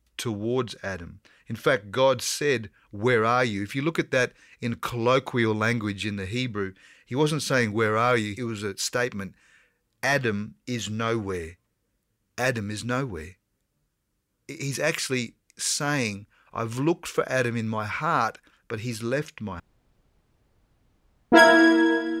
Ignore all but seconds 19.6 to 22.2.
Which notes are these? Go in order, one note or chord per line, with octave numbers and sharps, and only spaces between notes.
A#3 E4 A#4 G#6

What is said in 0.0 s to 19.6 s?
towards Adam. In fact, God said, Where are you? If you look at that in colloquial language in the Hebrew, he wasn't saying, Where are you? It was a statement Adam is nowhere. Adam is nowhere. He's actually saying, I've looked for Adam in my heart, but he's left my